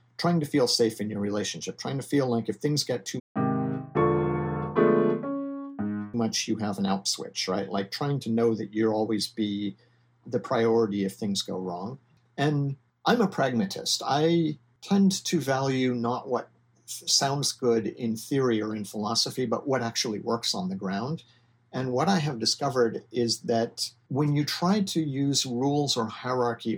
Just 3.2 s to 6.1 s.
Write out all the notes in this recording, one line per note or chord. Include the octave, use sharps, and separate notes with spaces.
G#2 C3 D#3
E1 D3 F3 F4 A4 C#6
D3 F3 G#3 A3 B3
C#4
G#2